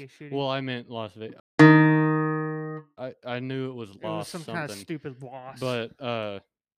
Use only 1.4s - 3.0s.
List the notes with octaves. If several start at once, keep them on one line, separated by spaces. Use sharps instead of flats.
D#3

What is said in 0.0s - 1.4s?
Vegas shooting. well, I meant Las Vegas.